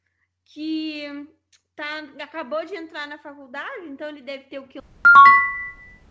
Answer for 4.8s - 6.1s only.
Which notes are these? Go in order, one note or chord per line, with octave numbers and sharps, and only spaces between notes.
F6
C#6
B6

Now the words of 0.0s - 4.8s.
que tá, acabou de entrar na faculdade, então ele deve ter o quê?